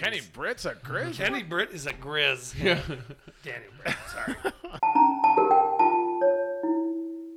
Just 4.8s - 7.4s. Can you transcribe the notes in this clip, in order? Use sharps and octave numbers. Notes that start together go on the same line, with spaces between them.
A5
C#4 A#5
A5
G4 A#4
G5
F4 A5
C#5
E4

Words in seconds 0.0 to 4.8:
Kenny Britt's a Griz. Kenny Britt is a Griz. Daniel Britt. Sorry.